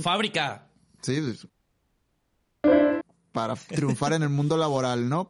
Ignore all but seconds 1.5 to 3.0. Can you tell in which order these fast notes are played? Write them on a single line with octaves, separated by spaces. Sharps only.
D4 C5 E4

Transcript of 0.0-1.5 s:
fábrica. Sí,